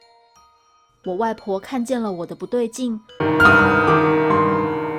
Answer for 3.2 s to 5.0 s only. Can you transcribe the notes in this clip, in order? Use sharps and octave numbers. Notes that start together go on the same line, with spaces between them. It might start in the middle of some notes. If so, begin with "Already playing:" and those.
Already playing: G2 D#3 G6
F6
G2 D#6
D#3 D6
G2 C6